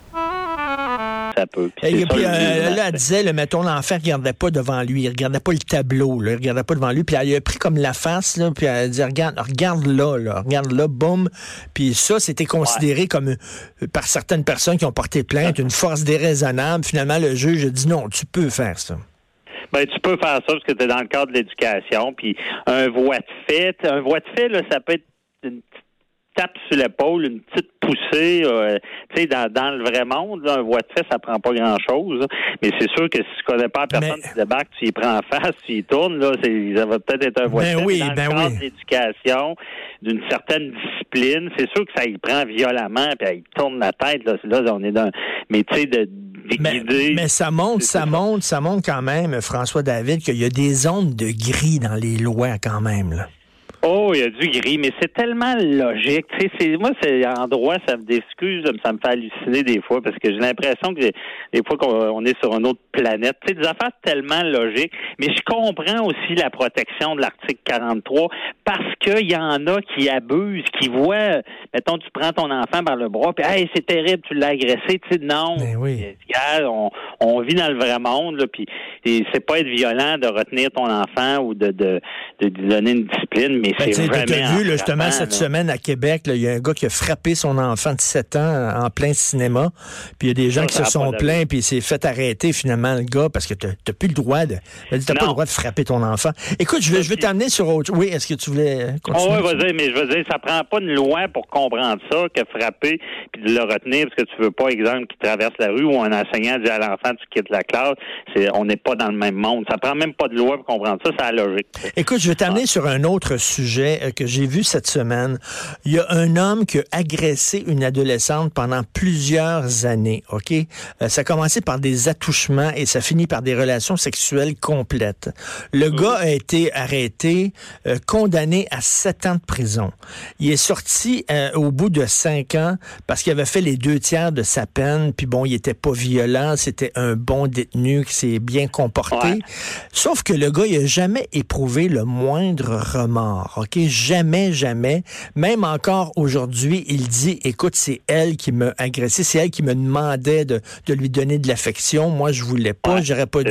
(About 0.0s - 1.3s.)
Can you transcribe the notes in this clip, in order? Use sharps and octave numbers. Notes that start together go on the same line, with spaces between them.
E4
F#4
E4
D4
C#4
C#4
B3
A3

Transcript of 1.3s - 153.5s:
elle peut. Puis Et puis ça, euh, là, elle disait, le, mettons, l'enfant regardait pas devant lui, il regardait pas le tableau, là, il regardait pas devant lui, puis elle a pris comme la face, là, puis elle a dit, regarde, regarde là, là, regarde là, boum. Puis ça, c'était considéré comme, euh, par certaines personnes qui ont porté plainte, une force déraisonnable. Finalement, le juge a dit, non, tu peux faire ça. Ben, tu peux faire ça parce que tu es dans le cadre de l'éducation. Puis un voie de fait, un voie de fait, là, ça peut être une petite tape sur l'épaule, une petite poussé. Euh, tu sais, dans, dans, le vrai monde, là, un voie de fait, ça prend pas grand-chose. Mais c'est sûr que si tu connais pas la personne, tu débarques, tu y prends en face, tu y tournes, là, ça va peut-être être un voie ben de fait. Oui, dans ben le cadre oui. de l'éducation, d'une certaine discipline, c'est sûr que ça y prend violemment, puis il tourne la tête. Là, là on est dans... Mais tu sais, de mais, mais, ça montre, ça montre, ça montre quand même, François David, qu'il y a des zones de gris dans les lois quand même. Là. Oh, il y a du gris, mais c'est tellement logique. Tu sais, moi, c'est en droit, ça me d'excuse, ça me fait halluciner des fois parce que j'ai l'impression que des fois qu'on est sur une autre planète. Tu sais, des affaires tellement logiques. Mais je comprends aussi la protection de l'article 43 parce qu'il y en a qui abusent, qui voient, mettons, tu prends ton enfant par le bras, puis hey, c'est terrible, tu l'as agressé. Tu sais, non. Mais oui. on, on vit dans le vrai monde, là, puis c'est pas être violent de retenir ton enfant ou de, de, de lui donner une discipline, mais ben, c'est vraiment... Tu as vu, là, justement, cette là. semaine à Québec, il y a un gars qui a frappé son enfant de 7 ans en plein cinéma, puis il y a des gens qui se sont plaints, puis il s'est fait arrêter finalement le gars parce que tu n'as plus le droit de... T'as pas le droit de frapper ton enfant. Écoute, je vais, je vais t'amener sur autre... Oui, est-ce que tu voulais continuer? Oh, oui, vas-y, mais je veux dire, ça prend pas une loi pour comprendre ça, que frapper puis de le retenir parce que tu veux pas, exemple, qu'il traverse la rue ou un enseignant dit à l'enfant tu quittes la classe. C'est, on n'est pas dans le même monde. Ça prend même pas de loi pour comprendre ça, c'est la logique. Écoute, je vais t'amener ah. sur un autre sujet euh, que j'ai vu cette semaine. Il y a un homme qui a agressé une adolescente pendant plusieurs années, OK? Euh, ça a commencé par des attouchements et ça finit par des relations sexuelles complètes. Le gars a été arrêté, euh, condamné à sept ans de prison. Il est sorti euh, au bout de cinq ans parce qu'il avait fait les deux tiers de sa peine, puis bon, il était pas violent, c'était un bon détenu qui s'est bien comporté. Ouais. Sauf que le gars, il a jamais éprouvé le moindre remords, OK? Jamais, jamais. Même encore aujourd'hui, il dit, écoute, c'est elle qui m'a agressé, c'est elle qui me demandait de, de lui donner de l'affection. Moi, je voulais pas, Ouais, j'aurais pas dû.